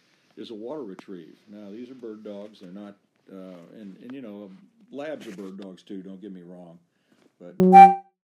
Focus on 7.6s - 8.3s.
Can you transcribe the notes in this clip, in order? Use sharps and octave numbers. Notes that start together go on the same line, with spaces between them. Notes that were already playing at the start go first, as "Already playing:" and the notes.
Already playing: F#3
G5